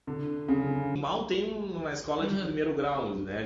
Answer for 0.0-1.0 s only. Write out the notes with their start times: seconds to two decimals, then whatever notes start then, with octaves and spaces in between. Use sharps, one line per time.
0.07 D3
0.48 C#3